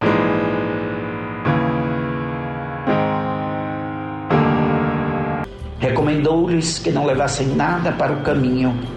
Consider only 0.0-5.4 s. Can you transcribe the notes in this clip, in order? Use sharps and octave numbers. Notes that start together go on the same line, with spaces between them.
A#1 G#2 E3 G#3
D#2 C#3 E3
G#2 D#3 G#3 C4
F1 D#2 D3 G3 A#3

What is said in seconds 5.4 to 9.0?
Recomendou-lhes que não levassem nada para o caminho,